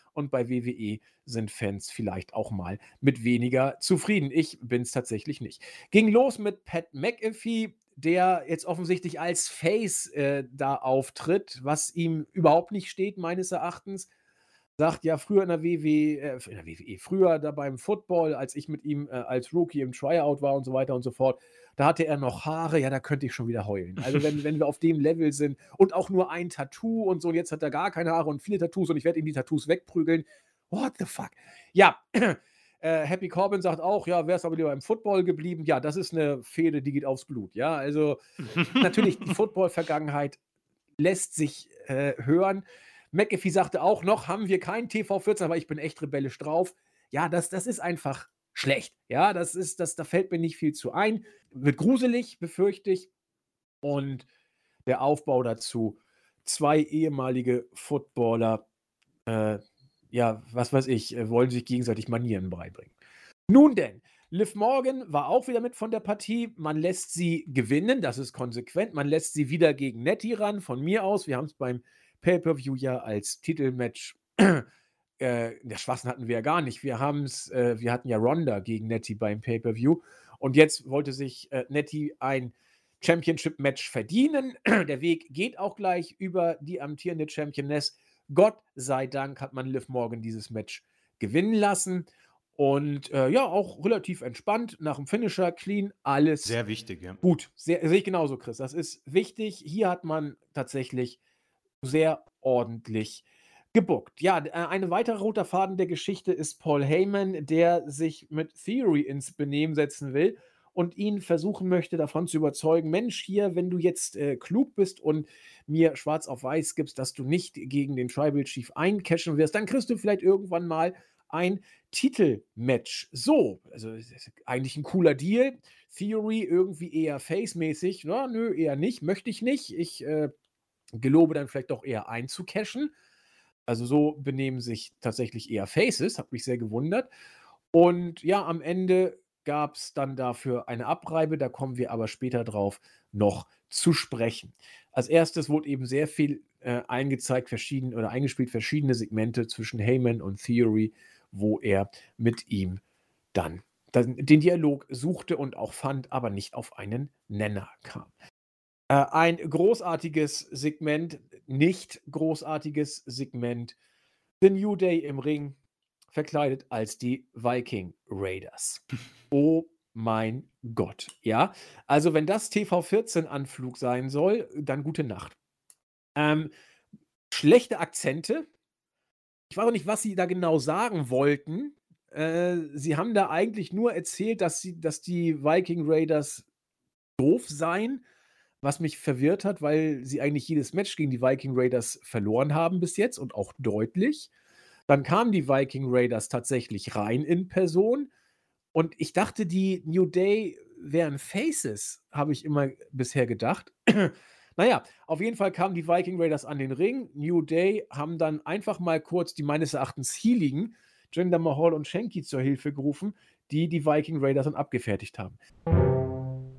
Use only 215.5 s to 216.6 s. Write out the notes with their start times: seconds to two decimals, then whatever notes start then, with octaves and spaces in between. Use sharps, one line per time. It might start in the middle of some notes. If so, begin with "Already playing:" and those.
215.67 E3
215.72 F#2
215.77 C3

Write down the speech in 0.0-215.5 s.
Und bei WWE sind Fans vielleicht auch mal mit weniger zufrieden. Ich bin es tatsächlich nicht. Ging los mit Pat McAfee, der jetzt offensichtlich als Face äh, da auftritt, was ihm überhaupt nicht steht, meines Erachtens. Sagt ja früher in der WWE, äh, in der WWE, früher da beim Football, als ich mit ihm äh, als Rookie im Tryout war und so weiter und so fort, da hatte er noch Haare, ja, da könnte ich schon wieder heulen. Also wenn, wenn wir auf dem Level sind und auch nur ein Tattoo und so, und jetzt hat er gar keine Haare und viele Tattoos und ich werde ihm die Tattoos wegprügeln. What the fuck? Ja, äh, Happy Corbin sagt auch, ja, wäre es aber lieber im Football geblieben. Ja, das ist eine Fehde, die geht aufs Blut. Ja, also natürlich die Football-Vergangenheit lässt sich äh, hören. McAfee sagte auch noch, haben wir keinen TV14, aber ich bin echt rebellisch drauf. Ja, das, das ist einfach schlecht. Ja, das ist, das, da fällt mir nicht viel zu ein. Wird gruselig, befürchte ich. Und der Aufbau dazu. Zwei ehemalige Footballer, äh, ja, was weiß ich, äh, wollen sich gegenseitig Manieren beibringen. Nun denn, Liv Morgan war auch wieder mit von der Partie. Man lässt sie gewinnen, das ist konsequent. Man lässt sie wieder gegen Nettie ran, von mir aus. Wir haben es beim Pay-Per-View ja als Titelmatch. Äh, der Schwachsinn hatten wir ja gar nicht. Wir haben es, äh, wir hatten ja Ronda gegen Nettie beim Pay-Per-View. Und jetzt wollte sich äh, Nettie ein Championship-Match verdienen. Der Weg geht auch gleich über die amtierende Championess. Gott sei Dank hat man Liv Morgan dieses Match gewinnen lassen. Und äh, ja, auch relativ entspannt nach dem Finisher, clean, alles. Sehr wichtig, ja. Gut, sehe ich genauso, Chris. Das ist wichtig. Hier hat man tatsächlich sehr ordentlich gebuckt. Ja, äh, eine weitere roter Faden der Geschichte ist Paul Heyman, der sich mit Theory ins Benehmen setzen will und ihn versuchen möchte, davon zu überzeugen: Mensch, hier, wenn du jetzt äh, klug bist und mir schwarz auf weiß gibst, dass du nicht gegen den Tribal Chief eincashen wirst, dann kriegst du vielleicht irgendwann mal ein Titelmatch. So, also eigentlich ein cooler Deal. Theory irgendwie eher face-mäßig. Na, nö, eher nicht. Möchte ich nicht. Ich äh, gelobe dann vielleicht doch eher einzucashen. Also so benehmen sich tatsächlich eher Faces, hat mich sehr gewundert. Und ja, am Ende gab es dann dafür eine Abreibe, da kommen wir aber später drauf noch zu sprechen. Als erstes wurde eben sehr viel äh, eingezeigt, verschieden oder eingespielt, verschiedene Segmente zwischen Heyman und Theory, wo er mit ihm dann den Dialog suchte und auch fand, aber nicht auf einen Nenner kam. Äh, ein großartiges Segment, nicht großartiges Segment. The New Day im Ring, verkleidet als die Viking Raiders. Oh mein Gott. Ja, also wenn das TV14-Anflug sein soll, dann gute Nacht. Ähm, schlechte Akzente, ich weiß auch nicht, was sie da genau sagen wollten. Äh, sie haben da eigentlich nur erzählt, dass, sie, dass die Viking Raiders doof seien, was mich verwirrt hat, weil sie eigentlich jedes Match gegen die Viking Raiders verloren haben bis jetzt und auch deutlich. Dann kamen die Viking Raiders tatsächlich rein in Person und ich dachte, die New Day wären Faces, habe ich immer bisher gedacht. Naja, auf jeden Fall kamen die Viking Raiders an den Ring. New Day haben dann einfach mal kurz die meines Erachtens healigen Jinder Mahal und Shanky zur Hilfe gerufen, die die Viking Raiders dann abgefertigt haben.